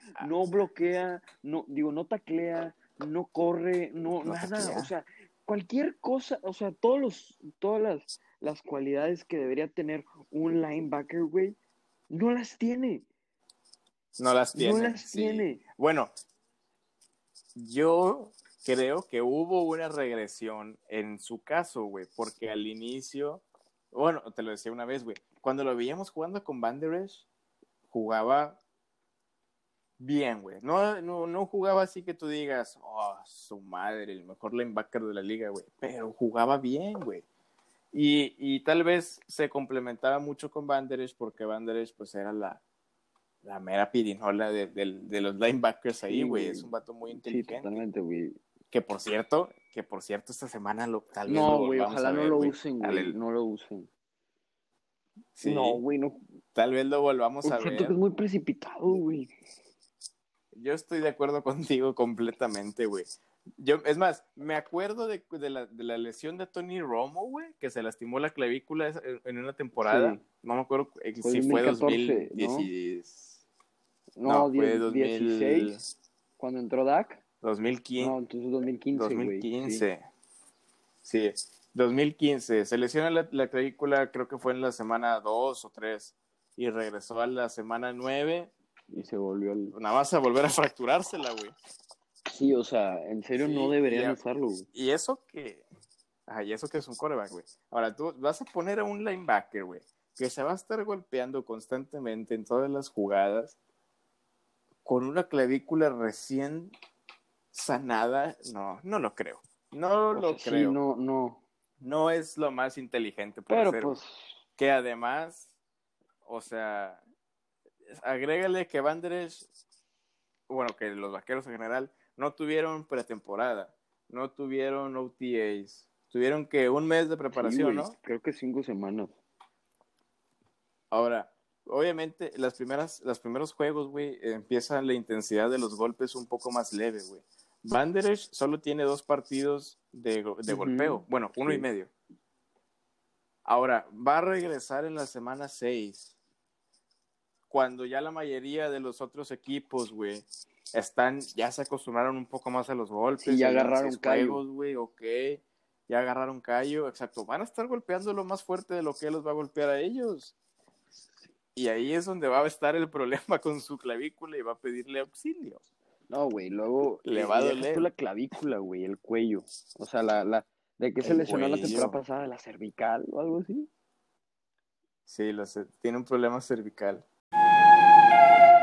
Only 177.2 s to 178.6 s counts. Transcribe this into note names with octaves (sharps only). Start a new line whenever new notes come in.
G#5
F5